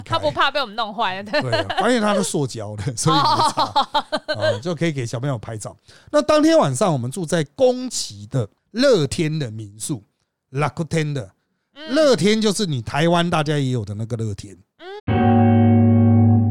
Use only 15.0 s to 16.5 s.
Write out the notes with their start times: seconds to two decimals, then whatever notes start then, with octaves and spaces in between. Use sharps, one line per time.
15.08 G#2 A#3 C#4 F#4 G4